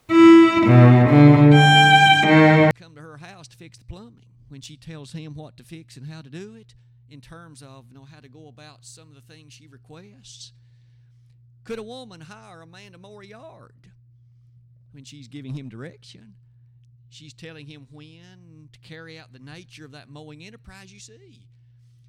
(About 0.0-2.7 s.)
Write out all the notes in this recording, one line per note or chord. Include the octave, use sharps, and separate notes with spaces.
E4
B2
D3
G5
D#3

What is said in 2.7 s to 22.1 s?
come to her house to fix the plumbing when she tells him what to fix and how to do it in terms of you know how to go about some of the things she requests? Could a woman hire a man to mow her yard when she's giving him direction? She's telling him when to carry out the nature of that mowing enterprise, you see.